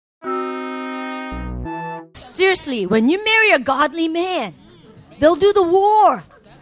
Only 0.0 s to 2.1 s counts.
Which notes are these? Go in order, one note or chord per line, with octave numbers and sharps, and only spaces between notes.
C4 D#4 F#4 E6
B1
E3 A5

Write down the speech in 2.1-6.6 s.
seriously, when you marry a godly man, they'll do the war.